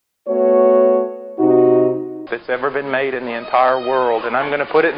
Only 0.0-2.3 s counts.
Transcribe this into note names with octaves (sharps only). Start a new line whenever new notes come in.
A3 B3 F#4 C#5
C3 D#4 F#4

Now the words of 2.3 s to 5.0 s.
that's ever been made in the entire world, and I'm going to put it